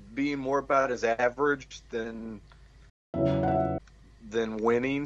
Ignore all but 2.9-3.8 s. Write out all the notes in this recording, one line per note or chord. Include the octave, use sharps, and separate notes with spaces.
E2 C#3 F#3 E5
F#5
E5